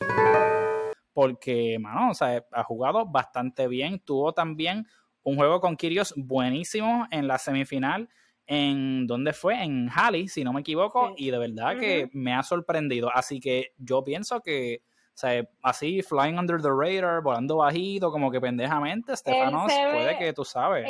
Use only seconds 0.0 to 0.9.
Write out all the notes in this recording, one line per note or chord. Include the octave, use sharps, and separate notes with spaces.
C#5
B4
A4
G5
D#5